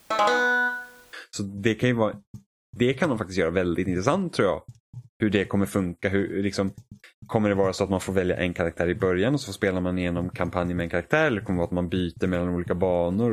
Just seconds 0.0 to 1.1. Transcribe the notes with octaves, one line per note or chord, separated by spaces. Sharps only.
A3
G#3
B3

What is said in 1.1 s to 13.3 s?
Så det kan ju vara Det kan de faktiskt göra väldigt intressant tror jag. Hur det kommer funka. Hur, liksom, kommer det vara så att man får välja en karaktär i början och så spelar man igenom kampanjen med en karaktär. Eller kommer det vara att man byter mellan olika banor?